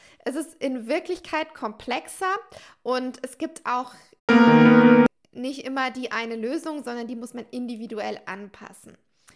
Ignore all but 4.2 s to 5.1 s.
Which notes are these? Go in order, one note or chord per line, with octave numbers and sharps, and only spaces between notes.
A#3 B3 A#4
D#3
B3
B3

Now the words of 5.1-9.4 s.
nicht immer die eine Lösung, sondern die muss man individuell anpassen.